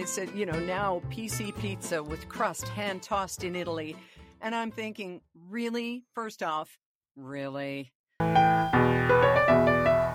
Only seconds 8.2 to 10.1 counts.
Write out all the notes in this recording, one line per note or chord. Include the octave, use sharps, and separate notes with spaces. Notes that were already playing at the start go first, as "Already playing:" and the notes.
Already playing: A2 E3
G5
E2 B2
B4
C#5
D5
E2 B2 E5
D5
E5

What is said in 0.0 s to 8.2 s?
it said, you know, now PC pizza with crust hand tossed in Italy. And I'm thinking, really? First off, really?